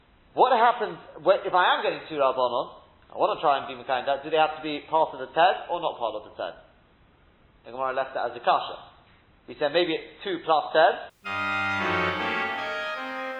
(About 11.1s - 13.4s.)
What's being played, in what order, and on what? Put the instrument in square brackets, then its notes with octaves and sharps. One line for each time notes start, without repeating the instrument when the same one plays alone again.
[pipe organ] G2 D#5 F5 D#6
F#2 F3 D#4 F#4 A4 C#5
A3 A#3 C#4 G4 A4
A#4 D#5 G#5
C4